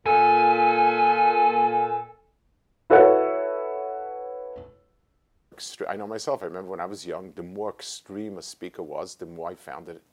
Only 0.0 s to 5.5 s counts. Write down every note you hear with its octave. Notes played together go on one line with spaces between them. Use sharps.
A#2 A4 G#5
E4 F#4 A4 B4 C#5 F#5